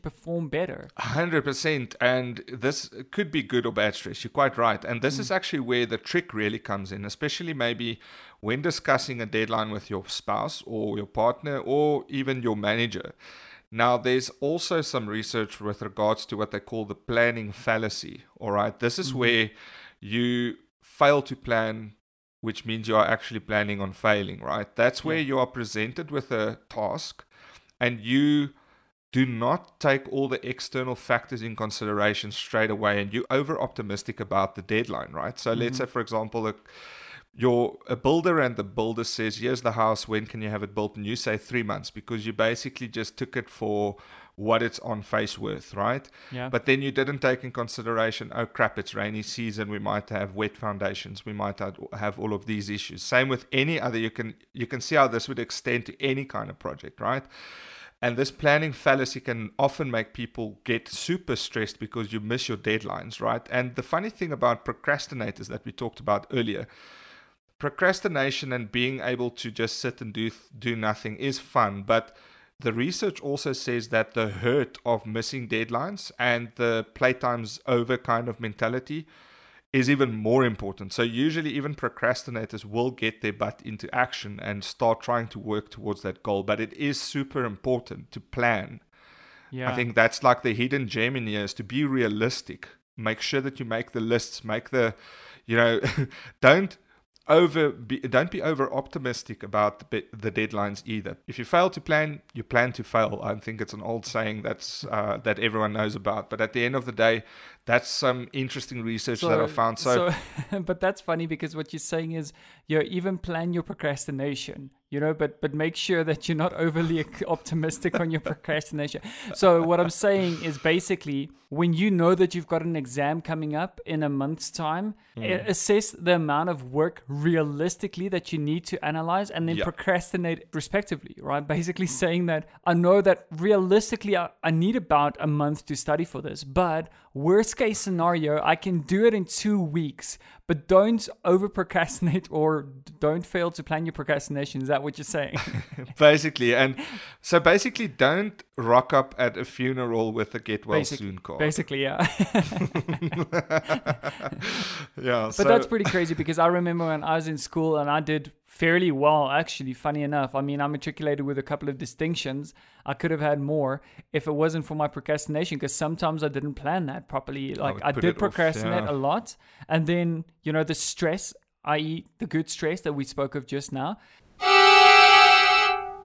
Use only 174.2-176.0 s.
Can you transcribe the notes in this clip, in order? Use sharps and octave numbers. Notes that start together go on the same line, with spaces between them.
G4 G#4 F#5 E6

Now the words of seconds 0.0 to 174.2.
perform better. Hundred percent, and this could be good or bad stress. You're quite right, and this mm. is actually where the trick really comes in, especially maybe when discussing a deadline with your spouse or your partner or even your manager. Now, there's also some research with regards to what they call the planning fallacy. All right, this is mm-hmm. where you fail to plan which means you are actually planning on failing, right? That's where you are presented with a task and you do not take all the external factors in consideration straight away and you're over optimistic about the deadline, right? So let's mm-hmm. say, for example, a, you're a builder and the builder says, Here's the house, when can you have it built? And you say three months because you basically just took it for what it's on face worth, right? Yeah. But then you didn't take in consideration, oh crap, it's rainy season. We might have wet foundations. We might have all of these issues. Same with any other. You can you can see how this would extend to any kind of project, right? And this planning fallacy can often make people get super stressed because you miss your deadlines, right? And the funny thing about procrastinators that we talked about earlier, procrastination and being able to just sit and do do nothing is fun, but the research also says that the hurt of missing deadlines and the playtime's over kind of mentality is even more important. So usually even procrastinators will get their butt into action and start trying to work towards that goal, but it is super important to plan. Yeah. I think that's like the hidden gem in here is to be realistic. Make sure that you make the lists, make the you know, don't over be, don't be over optimistic about the, the deadlines either. If you fail to plan, you plan to fail. I think it's an old saying that's uh, that everyone knows about. But at the end of the day, that's some interesting research so, that I found. So, so but that's funny because what you're saying is you even plan your procrastination you know but but make sure that you're not overly optimistic on your procrastination so what i'm saying is basically when you know that you've got an exam coming up in a month's time mm. assess the amount of work realistically that you need to analyze and then procrastinate respectively right basically saying that i know that realistically I, I need about a month to study for this but worst case scenario i can do it in two weeks but don't over procrastinate or don't fail to plan your procrastination. Is that what you're saying? basically. And so basically, don't rock up at a funeral with a get well Basic, soon card. Basically, yeah. yeah. But so. that's pretty crazy because I remember when I was in school and I did fairly well, actually, funny enough. I mean, I matriculated with a couple of distinctions. I could have had more if it wasn't for my procrastination because sometimes I didn't plan that properly. Like, I, I did procrastinate off, yeah. a lot. And then, you know, the stress, i.e., the good stress that we spoke of just now,